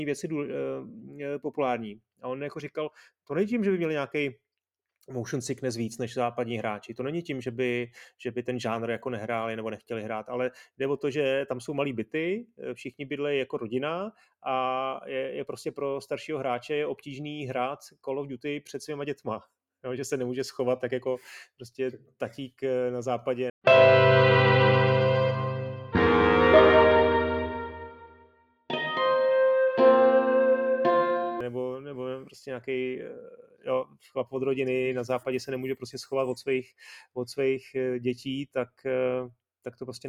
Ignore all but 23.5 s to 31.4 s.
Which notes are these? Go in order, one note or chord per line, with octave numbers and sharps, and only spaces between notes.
G#2 C3 G4 B4 C5 E5
E2 G#2 A#4
G4 D#5 D6
D#5 A#5
C5 C6
A#3 C4 F4
F4